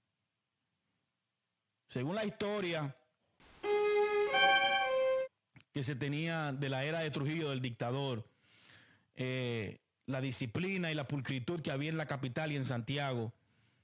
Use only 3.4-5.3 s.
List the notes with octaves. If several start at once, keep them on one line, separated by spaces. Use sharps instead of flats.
G#4
C#5 G5
C5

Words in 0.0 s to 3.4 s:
Según la historia